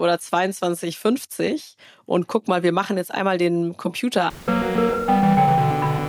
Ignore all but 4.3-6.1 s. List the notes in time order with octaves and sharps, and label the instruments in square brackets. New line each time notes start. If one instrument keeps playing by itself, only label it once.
[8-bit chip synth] F#3 A#3 [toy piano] B4
[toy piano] A#4
B4
[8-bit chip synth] G3 B3 [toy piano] G5
[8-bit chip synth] E3 G3
[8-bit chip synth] D3 F#3 [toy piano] G5
[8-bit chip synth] C#3 E3
B2 D3
[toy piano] B5